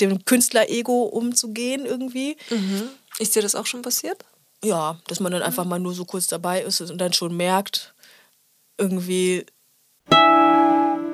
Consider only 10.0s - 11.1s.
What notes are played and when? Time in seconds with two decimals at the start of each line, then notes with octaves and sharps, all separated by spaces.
10.12 D4 E4 E5 G#5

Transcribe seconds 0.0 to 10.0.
dem Künstler-Ego umzugehen irgendwie. Mhm. Ist dir das auch schon passiert? Ja, dass man dann einfach mal nur so kurz dabei ist und dann schon merkt, irgendwie